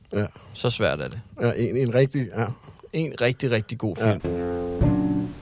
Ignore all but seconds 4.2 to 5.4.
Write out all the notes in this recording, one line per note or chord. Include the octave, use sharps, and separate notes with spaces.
F2
A#2 C#3 F#3 D4